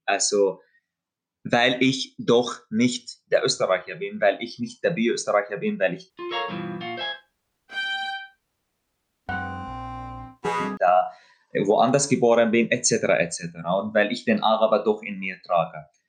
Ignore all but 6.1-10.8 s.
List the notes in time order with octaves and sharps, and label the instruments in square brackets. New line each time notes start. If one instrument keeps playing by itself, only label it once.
[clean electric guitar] F4
A4 A#4 C#5 F5 A#5
G2 B2 E3 F3
A#2 F4 F#4
C5 E5 G#5
[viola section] G5
[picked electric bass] F#2 G#3 [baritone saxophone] C4 [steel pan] F#5
[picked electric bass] A#1
[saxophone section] B2 [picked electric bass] F3 [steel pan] G#4
[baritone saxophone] D3 [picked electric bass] G3 C4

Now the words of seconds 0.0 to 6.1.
Also, weil ich doch nicht der Österreicher bin, weil ich nicht der Bio-Österreicher bin, weil ich